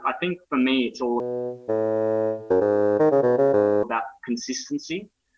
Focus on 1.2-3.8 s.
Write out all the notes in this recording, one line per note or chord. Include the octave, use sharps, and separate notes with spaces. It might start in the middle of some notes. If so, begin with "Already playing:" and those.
Already playing: B2
A2
F#2
G#2
D#3
C#3
B2
C#3
G#2